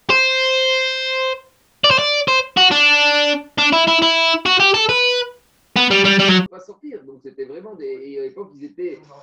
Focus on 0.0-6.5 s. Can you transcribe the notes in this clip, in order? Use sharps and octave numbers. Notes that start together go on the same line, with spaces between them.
C5
D5
C5
D5
C5
F#4
D4
D4
E4
E4
E4
F#4
G4
A4
B4
B3
G3
G3
G3
F#3